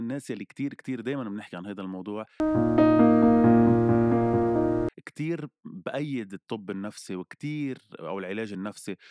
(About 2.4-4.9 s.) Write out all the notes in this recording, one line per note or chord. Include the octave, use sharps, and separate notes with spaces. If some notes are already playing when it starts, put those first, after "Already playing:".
Already playing: D#4
A#2
D#4
A#3
A#3
A#2
A#2
A#2
A#3
A#2
D#4